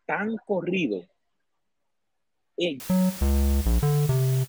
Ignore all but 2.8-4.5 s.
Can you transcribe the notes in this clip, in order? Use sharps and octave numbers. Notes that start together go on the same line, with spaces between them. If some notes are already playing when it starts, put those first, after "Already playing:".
F#3
C#2
A#1
D3
C3